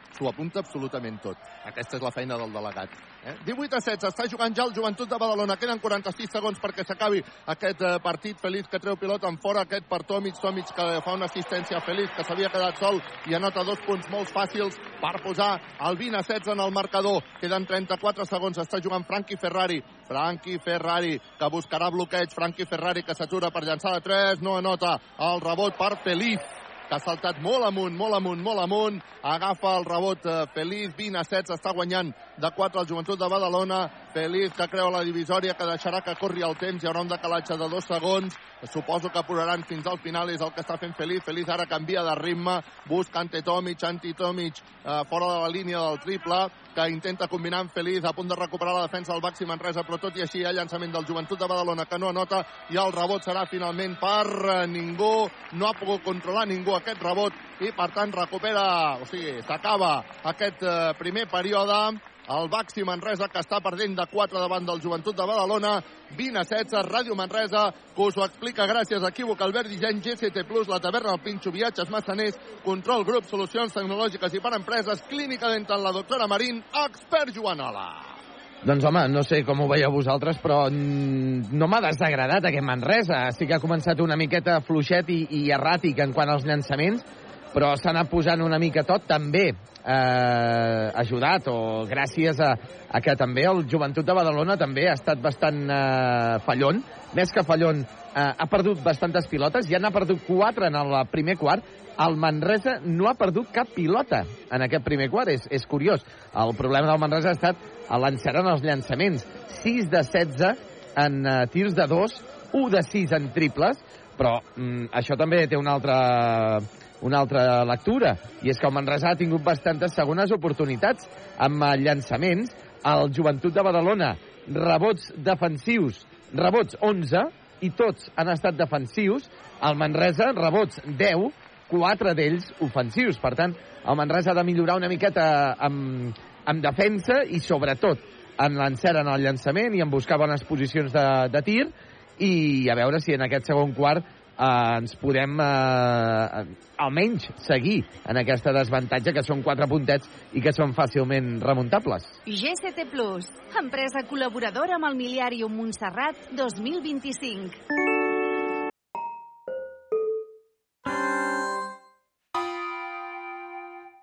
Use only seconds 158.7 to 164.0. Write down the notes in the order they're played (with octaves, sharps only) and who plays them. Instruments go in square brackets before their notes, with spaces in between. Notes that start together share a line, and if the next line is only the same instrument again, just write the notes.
[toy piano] A#5
C5
A4
[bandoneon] G3 [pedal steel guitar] C#4 D4 [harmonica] C5
[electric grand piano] F4 B5 D#6 [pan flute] G5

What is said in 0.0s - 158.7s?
s'ho apunta absolutament tot. Aquesta és la feina del delegat. Eh? 18 a 16, està jugant ja el Joventut de Badalona. Queden 46 segons perquè s'acabi aquest eh, partit. Feliç que treu pilota en fora, aquest per Tomic. Tomic que fa una assistència Feliç, que s'havia quedat sol i anota dos punts molt fàcils per posar el 20 a 16 en el marcador. Queden 34 segons, està jugant Frankie Ferrari. Frankie Ferrari, que buscarà bloqueig. Frankie Ferrari, que s'atura per llançar de 3, no anota el rebot per Feliz que ha saltat molt amunt, molt amunt, molt amunt. Agafa el rebot eh, Feliz, 20 a 16, està guanyant de 4 el Joventut de Badalona. Feliz que creu la divisòria, que deixarà que corri el temps. Hi haurà un decalatge de dos segons. Suposo que apuraran fins al final, és el que està fent Feliz. Feliz ara canvia de ritme, busca Ante Tomic, Anti Tomic eh, fora de la línia del triple, que intenta combinar amb Feliz, a punt de recuperar la defensa del Baxi Manresa, però tot i així hi ha llançament del Joventut de Badalona que no anota i el rebot serà finalment per eh, ningú, no ha pogut controlar ningú aquest rebot i per tant recupera, o sigui, s'acaba aquest eh, primer període el Baxi Manresa que està perdent de 4 davant del Joventut de Badalona 20 a 16, Ràdio Manresa que us ho explica gràcies a Equívoc Albert Disseny, GCT Plus, la taverna del Pinxo, viatges massaners, control grup, solucions tecnològiques i per empreses, clínica dental, la doctora Marín, expert Joanola. Doncs home, no sé com ho veieu vosaltres, però mm, no m'ha desagradat aquest Manresa. Sí que ha començat una miqueta fluixet i, i erràtic en quant als llançaments, però s'ha anat posant una mica tot també eh, ajudat o gràcies a, a que també el Joventut de Badalona també ha estat bastant eh, fallon, més que fallon eh, ha perdut bastantes pilotes, ja n'ha perdut quatre en el primer quart, el Manresa no ha perdut cap pilota en aquest primer quart, és, és curiós. El problema del Manresa ha estat l'encert en els llançaments. 6 de 16 en uh, tirs de 2, 1 de 6 en triples, però mm, això també té una altra, una altra lectura, i és que el Manresa ha tingut bastantes segones oportunitats amb uh, llançaments. El Joventut de Badalona, rebots defensius, rebots 11, i tots han estat defensius. El Manresa, rebots 10, quatre d'ells ofensius. Per tant, el Manresa ha de millorar una miqueta amb, amb defensa i, sobretot, en l'encert en el llançament i en buscar bones posicions de, de tir i a veure si en aquest segon quart eh, ens podem eh, almenys seguir en aquesta desavantatge que són quatre puntets i que són fàcilment remuntables. GCT Plus, empresa col·laboradora amb el Miliàrium Montserrat 2025.